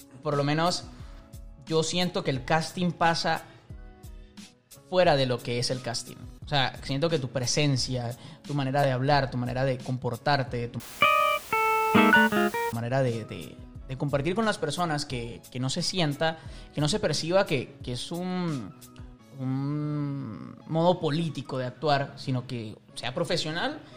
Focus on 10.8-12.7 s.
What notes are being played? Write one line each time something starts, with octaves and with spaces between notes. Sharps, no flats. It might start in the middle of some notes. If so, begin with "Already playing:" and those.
D5 D#5
A4
G#3 A#3 D#4 A4 E5
A3 D5 A#5 F#6
G#3 F4
A#4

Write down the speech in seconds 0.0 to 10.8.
por lo menos, yo siento que el casting pasa fuera de lo que es el casting. O sea, siento que tu presencia, tu manera de hablar, tu manera de comportarte, tu